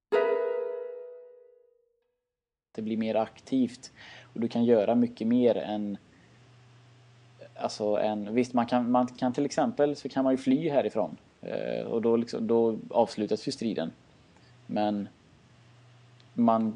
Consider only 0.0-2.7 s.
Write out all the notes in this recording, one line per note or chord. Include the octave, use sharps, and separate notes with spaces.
G#4 A#4 B4 E5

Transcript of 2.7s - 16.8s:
det blir mer aktivt. Och du kan göra mycket mer än... Alltså en, visst man kan, man kan till exempel så kan man ju fly härifrån. Eh, och då, liksom, då avslutas ju striden. Men man,